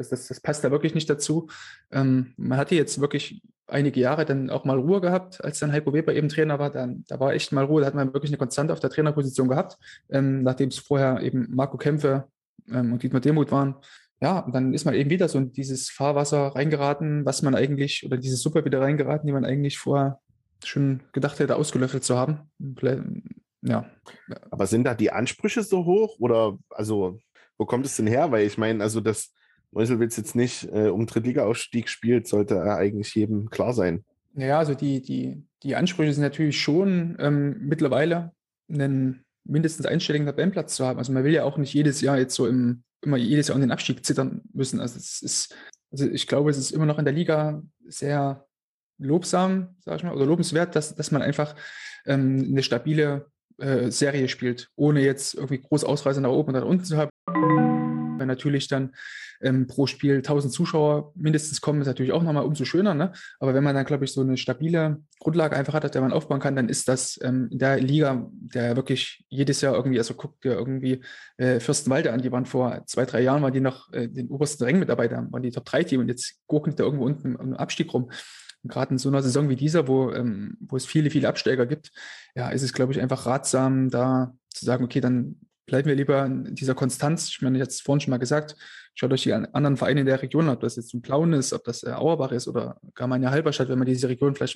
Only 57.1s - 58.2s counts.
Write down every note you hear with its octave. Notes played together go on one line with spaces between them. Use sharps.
F3
D#4
D3
D#4
A#3